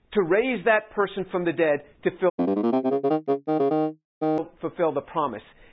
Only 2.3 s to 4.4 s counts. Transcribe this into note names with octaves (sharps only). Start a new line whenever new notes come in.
F2
G2
G#2
A#2
C3
C3
C#3
C#3
D#3
C#3
D#3
C#3
D#3
D#3